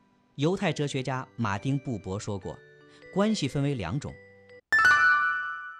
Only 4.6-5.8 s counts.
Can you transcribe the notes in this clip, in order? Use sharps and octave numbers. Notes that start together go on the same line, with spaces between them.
A6
E6
F#6
D6